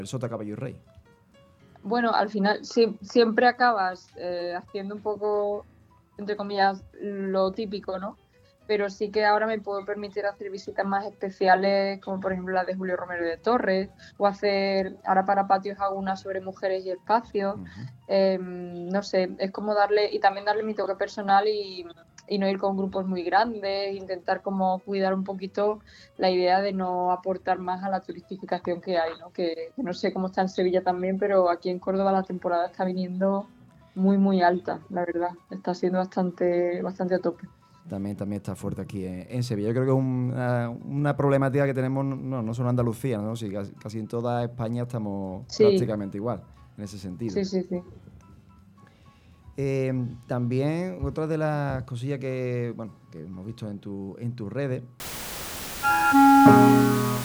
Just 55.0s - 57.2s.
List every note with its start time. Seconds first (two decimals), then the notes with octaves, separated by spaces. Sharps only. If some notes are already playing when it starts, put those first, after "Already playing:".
55.83 A2 G#5 F6
56.12 C#4
56.46 B2 G#3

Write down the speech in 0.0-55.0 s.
el sota, caballo y rey? bueno, al final siempre acabas eh, haciendo un poco, entre comillas, lo típico, ¿no? Pero sí que ahora me puedo permitir hacer visitas más especiales, como por ejemplo la de Julio Romero de Torres, o hacer, ahora para patios hago una sobre mujeres y espacio. Em, no sé, es como darle, y también darle mi toque personal y y no ir con grupos muy grandes, intentar como cuidar un poquito la idea de no aportar más a la turistificación que hay, ¿no? Que, no sé cómo está en Sevilla también, pero aquí en Córdoba la temporada está viniendo muy muy alta, la verdad, está siendo bastante bastante a tope. También, también está fuerte aquí en, Sevilla. Yo creo que es una, una, problemática que tenemos no, no solo en Andalucía, ¿no? Sí, casi, en toda España estamos prácticamente igual en ese sentido. Sí, sí, sí. Eh, también otra de las cosillas que, bueno, que hemos visto en, tu, en tus redes